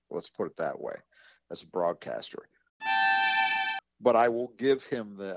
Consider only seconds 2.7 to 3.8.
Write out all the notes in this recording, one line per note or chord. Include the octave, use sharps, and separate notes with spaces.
G5 A5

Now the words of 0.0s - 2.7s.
Let's put it that way, as a broadcaster.